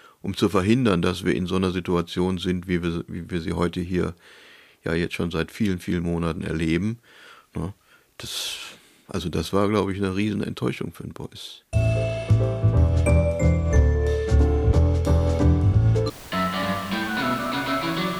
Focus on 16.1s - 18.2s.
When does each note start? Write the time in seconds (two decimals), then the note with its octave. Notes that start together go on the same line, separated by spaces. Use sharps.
16.33 F#2 E5
16.54 F#2 D5
16.63 G2
16.93 A2 G5
17.09 F#5
17.18 C#3
17.22 B2 E5
17.38 D5
17.46 E5
17.53 C#3 F#5
17.67 C#3 E5
17.83 E3
17.88 C#5
17.98 F#3 D5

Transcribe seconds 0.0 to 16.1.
um zu verhindern, dass wir in so einer Situation sind, wie wir, wie wir sie heute hier ja jetzt schon seit vielen, vielen Monaten erleben. Ne? Das, also das war, glaube ich, eine riesen Enttäuschung für den Beuys.